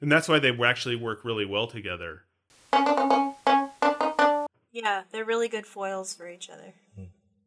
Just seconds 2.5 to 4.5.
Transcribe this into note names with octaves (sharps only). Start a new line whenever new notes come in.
C#4
D4
C#4
C#4
C#4
D4
D#4
D4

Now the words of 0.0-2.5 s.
And that's why they actually work really well together.